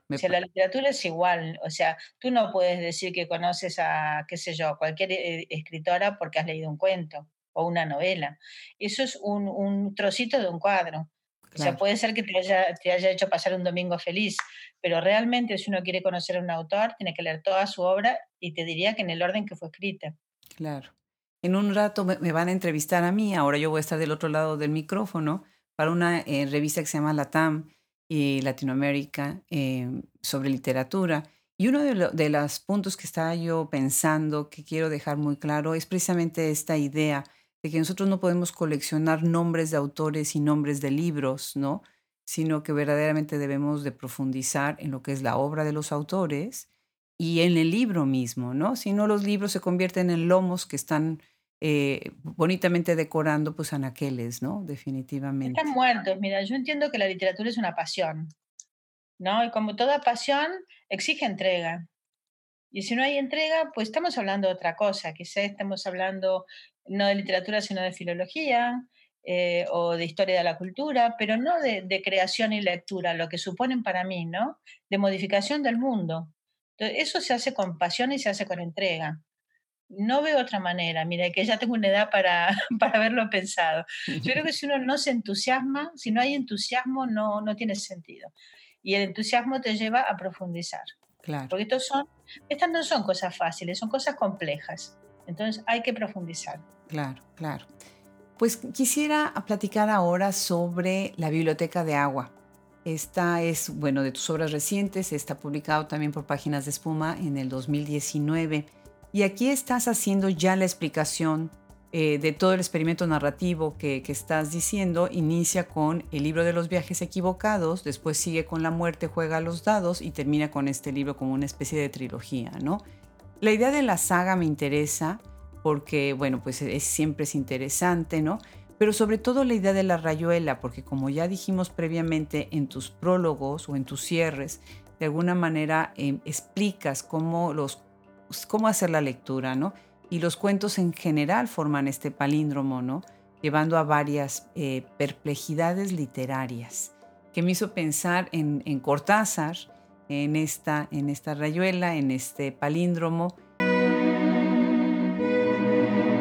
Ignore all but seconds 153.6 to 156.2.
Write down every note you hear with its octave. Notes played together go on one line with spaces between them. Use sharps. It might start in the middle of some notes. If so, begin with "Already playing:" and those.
Already playing: F#3 B3 D#4 B4
B2 G#3 B3 D#4 B4
B4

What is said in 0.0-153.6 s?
o sea, la literatura es igual, o sea, tú no puedes decir que conoces a, qué sé yo, cualquier eh, escritora porque has leído un cuento o una novela. Eso es un, un trocito de un cuadro. O sea, puede ser que te haya, te haya hecho pasar un domingo feliz, pero realmente si uno quiere conocer a un autor, tiene que leer toda su obra y te diría que en el orden que fue escrita. Claro. En un rato me, van a entrevistar a mí, ahora yo voy a estar del otro lado del micrófono para una eh, revista que se llama LATAM y Latinoamérica eh, sobre literatura. Y uno de, de los puntos que estaba yo pensando, que quiero dejar muy claro, es precisamente esta idea de que nosotros no podemos coleccionar nombres de autores y nombres de libros, ¿no? Sino que verdaderamente debemos de profundizar en lo que es la obra de los autores y en el libro mismo, ¿no? Si no, los libros se convierten en lomos que están eh, bonitamente decorando pues anaqueles, ¿no? Definitivamente. Están muertos. Mira, yo entiendo que la literatura es una pasión, ¿no? Y como toda pasión, exige entrega. Y si no hay entrega, pues estamos hablando de otra cosa. Quizás estamos hablando no de literatura, sino de filología, eh, o de historia de la cultura, pero no de, creación y lectura, lo que suponen para mí, ¿no? De modificación del mundo. Eso se hace con pasión y se hace con entrega. No veo otra manera, mira, que ya tengo una edad para, para haberlo pensado. Yo creo que si uno no se entusiasma, si no hay entusiasmo, no, no tiene sentido. Y el entusiasmo te lleva a profundizar. Claro. Porque estos son, estas no son cosas fáciles, son cosas complejas. Entonces hay que profundizar. Claro, claro. Pues quisiera platicar ahora sobre la Biblioteca de Agua. Esta es, bueno, de tus obras recientes, está publicado también por Páginas de Espuma en el 2019. Y aquí estás haciendo ya la explicación eh, de todo el experimento narrativo que, estás diciendo. Inicia con el libro de los viajes equivocados, después sigue con la muerte, juega los dados y termina con este libro como una especie de trilogía, ¿no? La idea de la saga me interesa porque, bueno, pues es, siempre es interesante, ¿no? Pero sobre todo la idea de la rayuela, porque como ya dijimos previamente en tus prólogos o en tus cierres, de alguna manera eh, explicas cómo los cómo hacer la lectura, ¿no? Y los cuentos en general forman este palíndromo, ¿no? Llevando a varias eh, perplejidades literarias, que me hizo pensar en, Cortázar, en esta, en esta rayuela, en este palíndromo